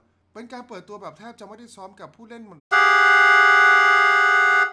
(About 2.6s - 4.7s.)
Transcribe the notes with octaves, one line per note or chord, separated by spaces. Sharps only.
G4 G#4 F5 F#5